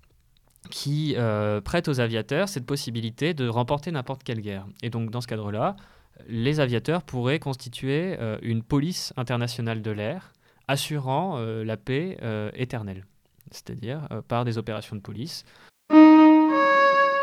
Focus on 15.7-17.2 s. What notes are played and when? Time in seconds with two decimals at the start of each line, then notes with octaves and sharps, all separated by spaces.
15.91 D#4
16.51 C#5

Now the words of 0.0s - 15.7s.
qui prête aux aviateurs cette possibilité de remporter n'importe quelle guerre. Et donc dans ce cadre-là, les aviateurs pourraient constituer une police internationale de l'air assurant la paix éternelle c'est-à-dire euh, par des opérations de police.